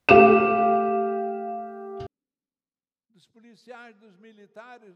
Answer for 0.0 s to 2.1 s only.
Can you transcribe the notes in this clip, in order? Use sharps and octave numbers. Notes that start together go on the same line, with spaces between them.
A3 G4 F5 D6 E7